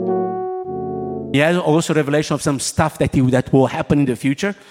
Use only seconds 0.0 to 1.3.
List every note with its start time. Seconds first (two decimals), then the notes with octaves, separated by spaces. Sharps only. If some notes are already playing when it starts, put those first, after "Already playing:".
Already playing: A2 F#3 A#3
0.08 F#4
0.64 F2 C#3 F3 A3 F#4